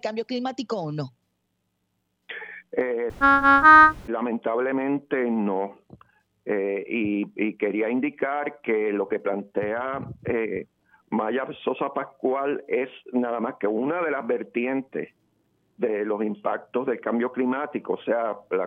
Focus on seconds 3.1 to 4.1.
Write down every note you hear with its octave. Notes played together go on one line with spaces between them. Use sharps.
C#4
C#4
D#4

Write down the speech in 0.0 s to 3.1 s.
cambio climático o no? Eh,